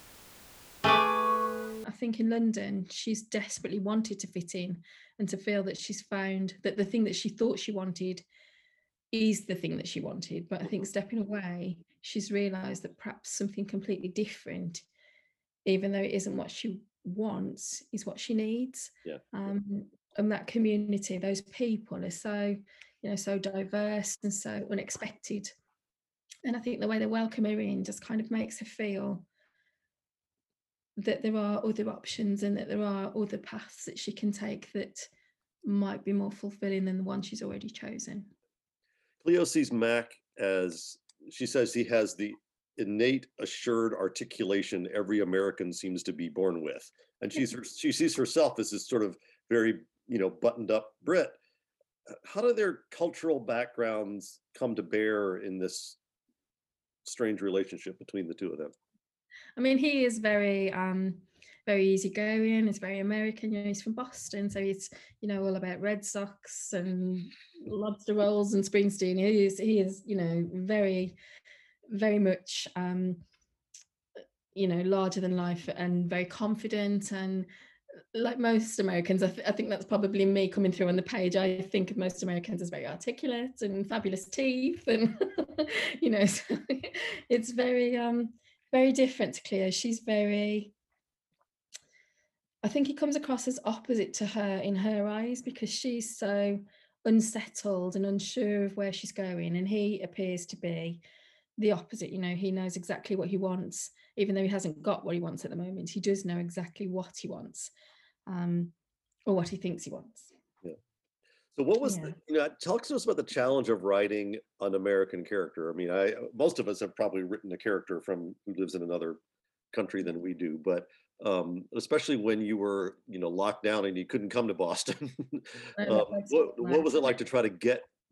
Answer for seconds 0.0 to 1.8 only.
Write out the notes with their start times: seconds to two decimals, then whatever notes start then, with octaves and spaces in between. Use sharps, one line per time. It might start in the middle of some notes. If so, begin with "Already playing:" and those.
0.84 A3 G#4 B4 C#6 D6